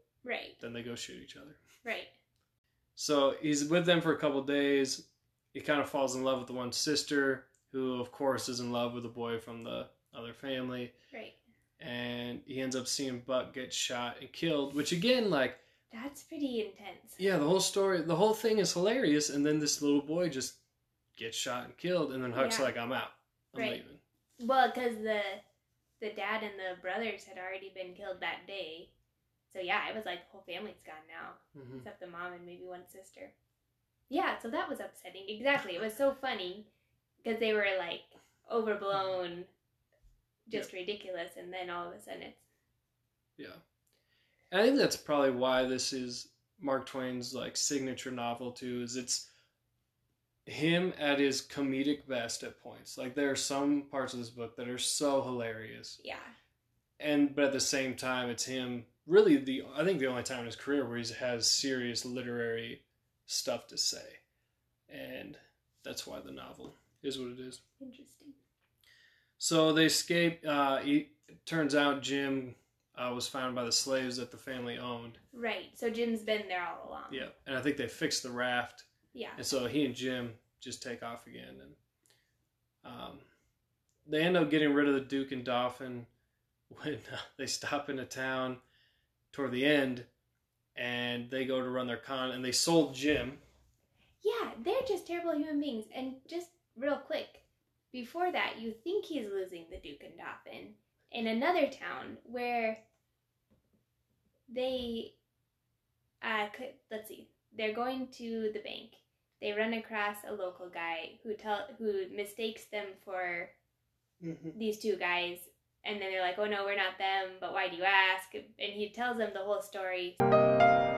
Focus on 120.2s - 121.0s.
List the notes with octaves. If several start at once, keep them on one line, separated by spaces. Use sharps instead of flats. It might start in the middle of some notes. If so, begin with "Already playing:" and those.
Already playing: C3 G3 A#3 G5
D#5
F5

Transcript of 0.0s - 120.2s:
Right. then they go shoot each other. Right. So he's with them for a couple days. He kind of falls in love with the one sister, who of course is in love with a boy from the other family, Right. and he ends up seeing Buck get shot and killed. Which again, like, That's pretty intense. yeah, the whole story, the whole thing is hilarious, and then this little boy just gets shot and killed, and then Huck's Yeah. like, "I'm out, I'm Right. leaving." Well, because the the dad and the brothers had already been killed that day. So yeah, it was like the whole family's gone now, Mhm. except the mom and maybe one sister. Yeah, so that was upsetting. Exactly. It was so funny because they were like overblown, just ridiculous, and then all of a sudden it's Yeah. And I think that's probably why this is Mark Twain's like signature novel too, is it's him at his comedic best at points. Like there are some parts of this book that are so hilarious. yeah, And but at the same time it's him really the I think the only time in his career where he has serious literary stuff to say. And that's why the novel is what it is. interesting. So they escape. Uh, he, it turns out Jim uh, was found by the slaves that the family owned. Right. So Jim's been there all along. Yeah, and I think they fixed the raft, Yeah. and so he and Jim just take off again, and um, they end up getting rid of the Duke and Dauphin when uh, they stop in a town toward the end, and they go to run their con, and they sold Jim. Yeah, they're just terrible human beings. And just real quick, before that, you think he's losing the Duke and Dauphin in another town where they, uh, could, let's see, they're going to the bank. They run across a local guy who tell who mistakes them for these two guys. And then they're like oh no we're not them but why do you ask? And he tells them the whole story.